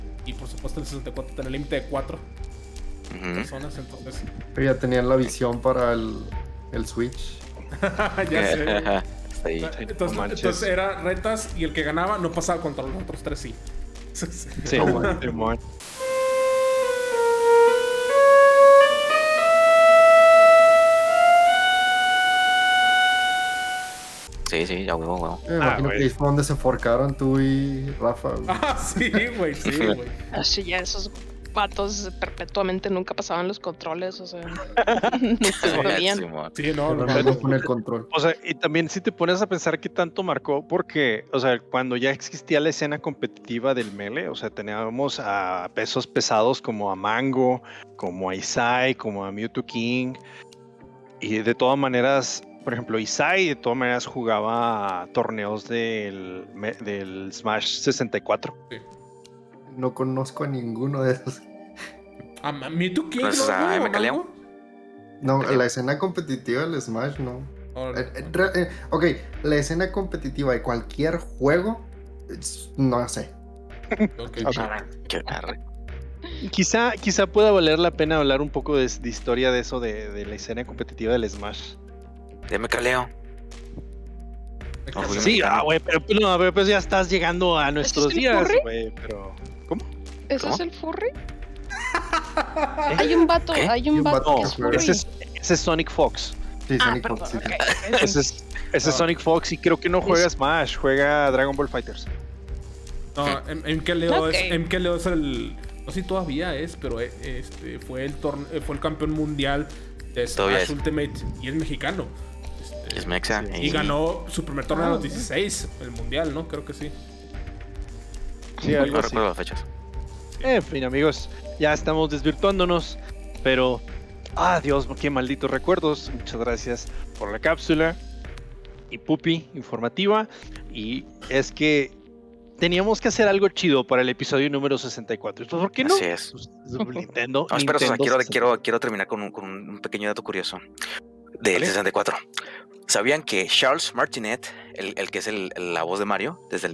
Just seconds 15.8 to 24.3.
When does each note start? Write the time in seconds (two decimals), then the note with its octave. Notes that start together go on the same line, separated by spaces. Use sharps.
15.98 C5
16.83 B4
17.12 A#4
17.39 A#4
17.67 B4
18.10 C#5
18.53 C#5
18.80 D5
19.10 D#5
19.37 E5
21.07 F5
21.50 F#5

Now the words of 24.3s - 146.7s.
Sí, sí, ya huevo, huevo. Yo me Ah, imagino que ahí fue donde se forcaron tú y Rafa. güey. Ah, sí, güey, sí, güey. Así ya esos patos perpetuamente nunca pasaban los controles, o sea, no se. Simón. Sí, no, no, no. no con el control. O sea, y también si te pones a pensar qué tanto marcó, porque, o sea, cuando ya existía la escena competitiva del Mele, o sea, teníamos a pesos pesados como a Mango, como a Isai, como a Mewtwo King, y de todas maneras, por ejemplo, Isai de todas maneras jugaba torneos del, del Smash 64. No conozco a ninguno de esos. A a mí tú Pues, ¿no? a ¿No? No, la escena competitiva del Smash no. Eh, eh, eh, ok, la escena competitiva de cualquier juego, no sé. Qué. Quizá, quizá pueda valer la pena hablar un poco de, de historia de eso, de, de la escena competitiva del Smash. Ya me caleo. Ok. Oye, Sí, ah, güey, pero pues, no, pero, pues ya estás llegando a nuestros días, güey, pero... ¿Ese ¿Cómo? es el furry? Hay un vato, ¿Qué? hay un vato que es. Ese es, ese es Sonic Fox. Sí, Ah, Sonic perdón, Fox, sí. ok. Ese es, ese es. Sonic Fox y creo que no juega Smash, juega Dragon Ball Fighters. No, MK Leo Ok. es MK Leo es el no sé si todavía es, pero eh, este fue el torne- eh, fue el campeón mundial de Smash es. Ultimate y es mexicano. Este, Es Mexa. Sí. y ganó su primer torneo a los ok. 16, el mundial, ¿no? Creo que sí. Sí, No algo así. recuerdo las fechas. En fin, amigos, ya estamos desvirtuándonos, pero... Ah, Dios, qué malditos recuerdos. Muchas gracias por la cápsula. y pupi informativa. Y es que teníamos que hacer algo chido para el episodio número 64. Pues, ¿Por qué no? Así es. Pues, Nintendo. No, espera, Nintendo quiero, 64. quiero, quiero terminar con un, con un pequeño dato curioso del Vale. 64. ¿Sabían que Charles Martinet, el, el que es el- la voz de Mario desde el